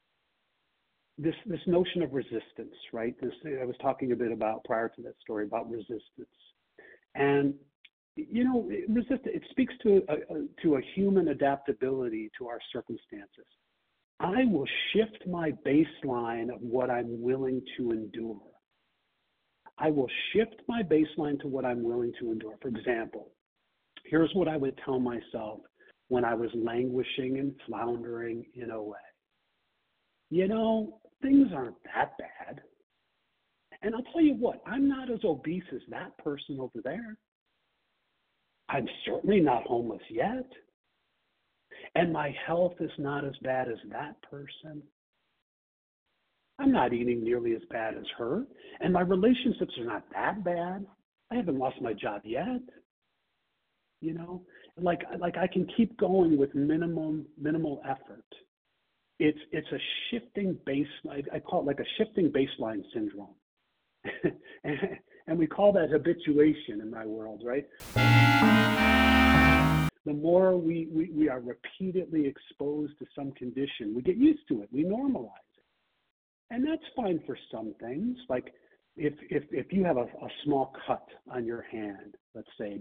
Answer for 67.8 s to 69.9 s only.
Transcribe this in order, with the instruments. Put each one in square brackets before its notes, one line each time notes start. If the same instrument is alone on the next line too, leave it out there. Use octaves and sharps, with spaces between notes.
[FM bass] A#2 [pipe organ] C#4 D4 F5
[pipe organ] G#3 D#4 [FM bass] A3
[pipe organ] D2 C4 D#4
[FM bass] D#3